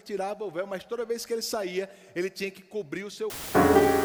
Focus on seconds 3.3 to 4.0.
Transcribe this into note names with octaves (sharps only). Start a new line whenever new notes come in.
F2 D3 F3 G#3 C#4 F#4
G4